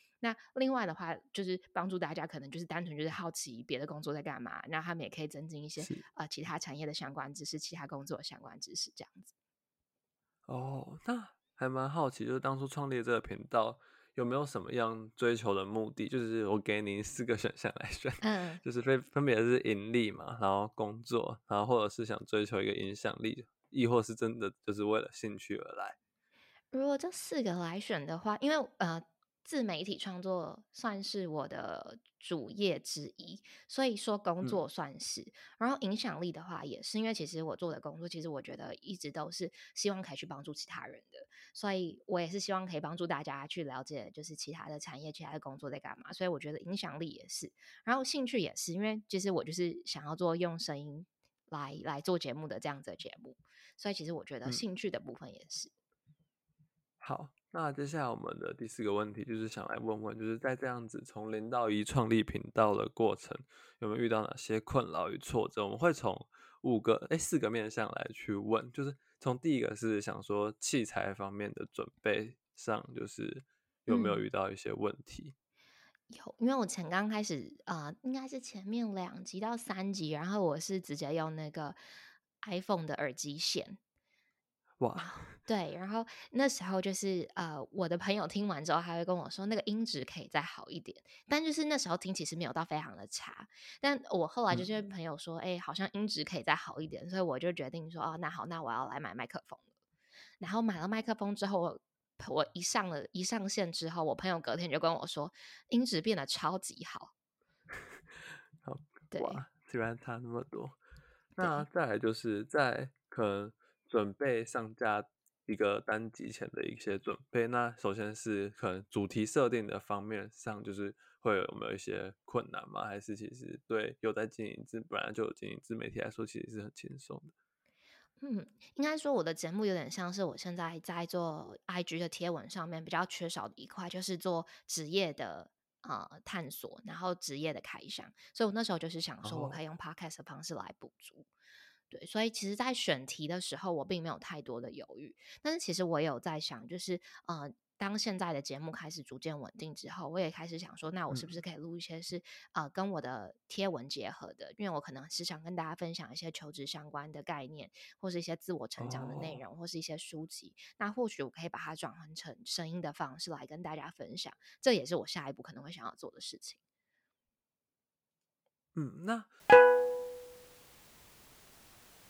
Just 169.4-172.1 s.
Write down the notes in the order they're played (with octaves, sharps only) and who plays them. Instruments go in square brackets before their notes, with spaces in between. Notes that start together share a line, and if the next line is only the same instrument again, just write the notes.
[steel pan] B4 G#5